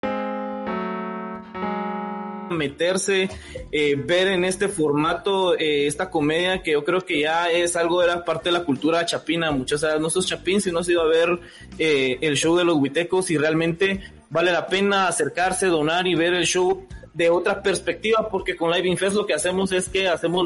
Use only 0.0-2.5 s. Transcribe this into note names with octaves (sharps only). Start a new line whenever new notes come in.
G#3 C4
F#3 A3
F#3
G#3